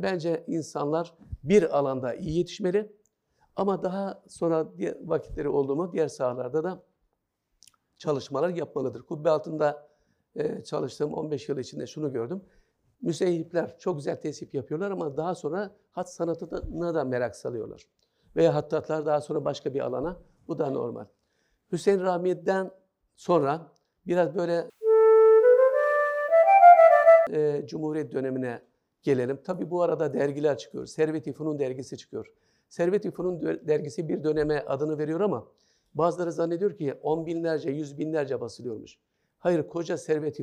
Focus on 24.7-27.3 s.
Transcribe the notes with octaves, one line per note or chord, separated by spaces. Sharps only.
A4
B4
C5
D5
E5
G5
F5
E5
D5
E5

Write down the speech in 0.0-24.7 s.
bence insanlar bir alanda iyi yetişmeli. Ama daha sonra vakitleri oldu mu diğer sahalarda da çalışmalar yapmalıdır. Kubbe altında e, çalıştığım 15 yıl içinde şunu gördüm. Müseyyipler çok güzel tesip yapıyorlar ama daha sonra hat sanatına da merak salıyorlar. Veya hattatlar daha sonra başka bir alana. Bu da normal. Hüseyin Rahmi'den sonra biraz böyle